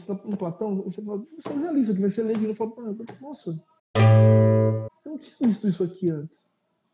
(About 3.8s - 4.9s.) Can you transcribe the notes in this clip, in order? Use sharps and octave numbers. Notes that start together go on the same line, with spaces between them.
A2 G4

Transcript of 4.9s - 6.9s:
eu não tinha visto isso aqui antes.